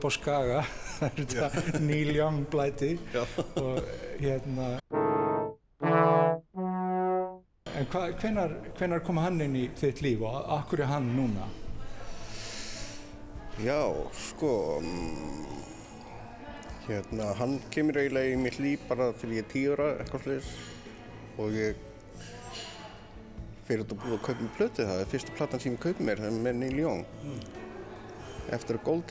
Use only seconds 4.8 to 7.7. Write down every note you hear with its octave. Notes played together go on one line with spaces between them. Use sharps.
C#2 A2 D#3 D#4 A4
D3 E3
F#3